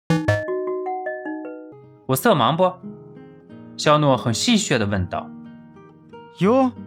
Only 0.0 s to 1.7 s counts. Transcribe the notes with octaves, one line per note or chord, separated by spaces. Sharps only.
E3 D#4
G#2 D#5
F#4
F#4
F#5
D#5
D#4
B4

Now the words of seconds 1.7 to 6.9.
我色盲不？肖诺很戏谑地问道。哟，